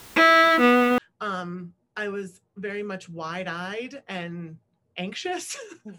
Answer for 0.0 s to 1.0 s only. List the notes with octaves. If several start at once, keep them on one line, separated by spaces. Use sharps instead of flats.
E4
B3